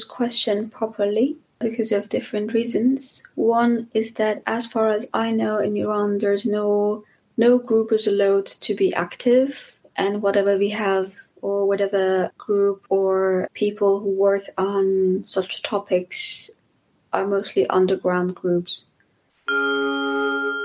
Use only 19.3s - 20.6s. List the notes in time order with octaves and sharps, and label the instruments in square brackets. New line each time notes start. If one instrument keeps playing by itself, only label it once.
[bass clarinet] C#4 [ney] G#4 [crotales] F6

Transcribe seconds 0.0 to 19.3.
question properly because of different reasons. One is that, as far as I know, in Iran, there's no no group is allowed to be active, and whatever we have or whatever group or people who work on such topics are mostly underground groups.